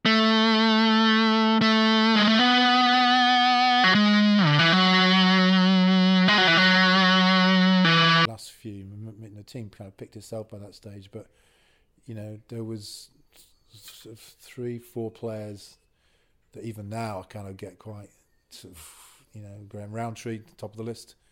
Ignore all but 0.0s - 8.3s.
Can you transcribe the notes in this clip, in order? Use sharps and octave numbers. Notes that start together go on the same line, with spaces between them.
A3
A3
G#3
A3
B3
F#3
G#3
D3
E3
F#3
G#3
F#3
E3
F#3
E3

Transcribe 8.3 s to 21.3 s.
last few. The team kind of picked itself by that stage, but you know there was three, four players that even now I kind of get quite sort of you know, Graham Rowntree, top of the list,